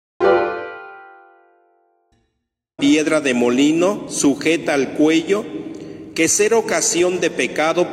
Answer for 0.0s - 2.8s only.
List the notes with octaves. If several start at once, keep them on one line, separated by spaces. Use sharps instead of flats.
F4 G4 A4 B4 D5